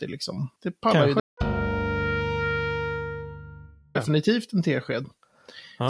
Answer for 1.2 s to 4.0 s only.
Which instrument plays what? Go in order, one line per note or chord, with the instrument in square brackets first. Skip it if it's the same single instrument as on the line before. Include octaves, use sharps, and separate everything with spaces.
[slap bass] G1 D2 [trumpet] A#4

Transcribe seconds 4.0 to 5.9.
ju definitivt en tesked. Ja.